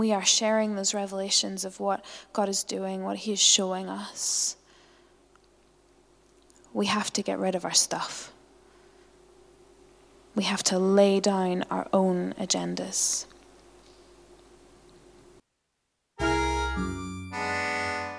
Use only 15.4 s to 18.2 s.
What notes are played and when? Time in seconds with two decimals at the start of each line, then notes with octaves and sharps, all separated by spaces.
16.19 C2 E4 G#4 A#4 A#5 F6
16.77 F#2 D6
17.32 G#3 B3 D4